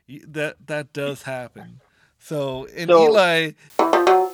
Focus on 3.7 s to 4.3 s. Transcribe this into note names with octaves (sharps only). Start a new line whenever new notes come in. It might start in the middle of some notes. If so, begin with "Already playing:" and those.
E3
F3
F#3